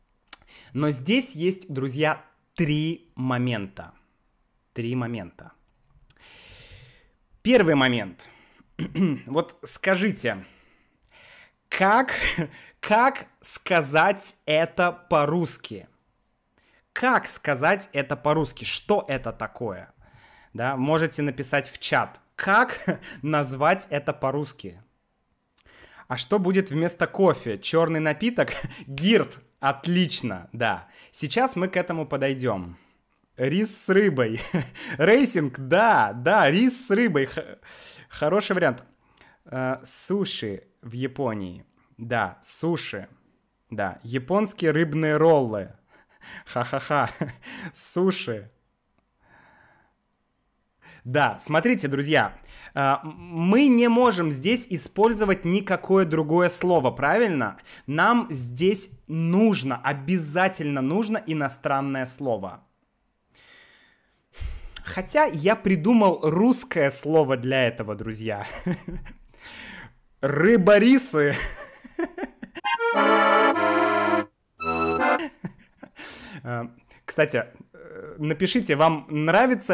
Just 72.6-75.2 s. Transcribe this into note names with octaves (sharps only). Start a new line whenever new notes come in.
G#5 A#5 C6 G6
A#4
G#3 C#4 E4 A4 D5
G#2 E4 F4
E2 E6
B3 C4 D4 F4 C5